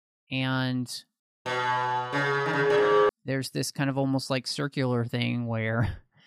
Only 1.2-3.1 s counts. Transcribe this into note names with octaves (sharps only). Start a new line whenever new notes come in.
B2
C#3
D#3
C#3
A#2
G#2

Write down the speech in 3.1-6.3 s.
there's this kind of almost like circular thing where